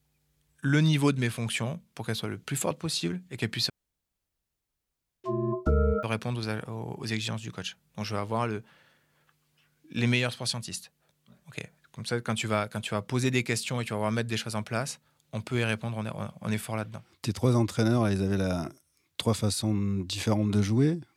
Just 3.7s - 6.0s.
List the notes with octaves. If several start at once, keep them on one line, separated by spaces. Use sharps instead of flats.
B2 A3 F4
D2 G#3 A4 A#4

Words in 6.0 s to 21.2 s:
répondre aux, exigences du coach. Donc, je vais avoir le, les meilleurs sports scientistes. Ok. Comme ça, quand tu, vas, quand tu vas poser des questions et tu vas avoir mettre des choses en place, on peut y répondre, on est, on est fort là-dedans. Tes trois entraîneurs, ils avaient la... trois façons différentes de jouer